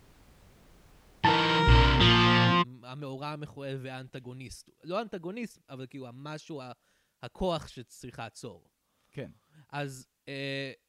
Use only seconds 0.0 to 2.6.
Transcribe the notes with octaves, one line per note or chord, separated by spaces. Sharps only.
E3 D#4 A#4 A5
A#1 C3 D4
A#2 F3